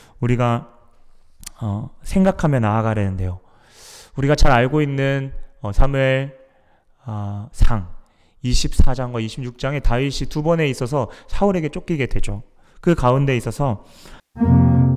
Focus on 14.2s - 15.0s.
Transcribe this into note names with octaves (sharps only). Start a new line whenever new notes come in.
F2 C3 A#3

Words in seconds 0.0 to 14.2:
우리가 어, 생각하며 나아가려는데요. 우리가 잘 알고 있는 어, 사무엘 어, 상 24장과 26장에 다윗이 두 번에 있어서 사울에게 쫓기게 되죠. 그 가운데 있어서